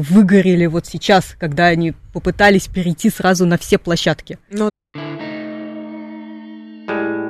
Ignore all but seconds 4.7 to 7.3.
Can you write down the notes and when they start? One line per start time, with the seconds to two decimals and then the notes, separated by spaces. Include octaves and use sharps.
4.95 D3 E4
5.19 A3 D#4
6.88 A2 G3 G#3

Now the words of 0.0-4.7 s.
выгорели вот сейчас, когда они попытались перейти сразу на все площадки. Ну